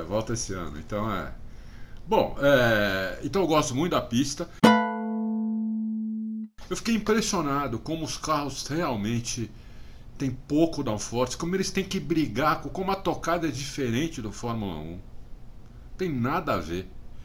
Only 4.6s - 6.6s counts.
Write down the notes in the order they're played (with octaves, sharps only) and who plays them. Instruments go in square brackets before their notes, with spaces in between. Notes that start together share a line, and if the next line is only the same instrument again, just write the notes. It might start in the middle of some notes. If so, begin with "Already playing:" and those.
[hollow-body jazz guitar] A3 B4 F5 B5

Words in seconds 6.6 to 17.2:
Eu fiquei impressionado como os carros realmente têm pouco downforce, como eles têm que brigar, com como a tocada é diferente do Fórmula 1. Tem nada a ver.